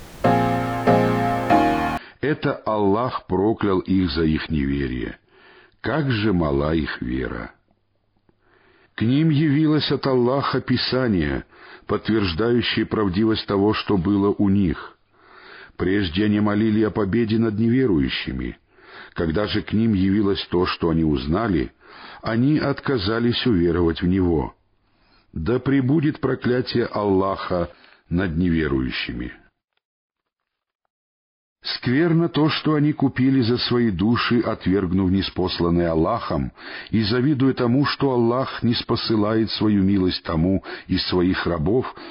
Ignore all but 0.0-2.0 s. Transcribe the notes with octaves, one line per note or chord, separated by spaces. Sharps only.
A#2 F3 C4 F4 G#4
A#2 F3 G#3 C4
D#2 D#3 A#3 C#4 F4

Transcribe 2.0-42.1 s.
это Аллах проклял их за их неверие. Как же мала их вера! К ним явилось от Аллаха Писание, подтверждающее правдивость того, что было у них. Прежде они молили о победе над неверующими. Когда же к ним явилось то, что они узнали, они отказались уверовать в Него. Да пребудет проклятие Аллаха над неверующими. Скверно то, что они купили за свои души, отвергнув неспосланное Аллахом, и завидуя тому, что Аллах не спосылает свою милость тому из своих рабов,